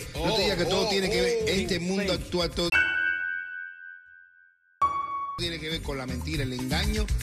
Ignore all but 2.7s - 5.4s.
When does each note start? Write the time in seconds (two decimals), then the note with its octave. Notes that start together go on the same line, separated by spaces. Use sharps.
2.72 F#6 G6 C#7 E7
4.82 C#6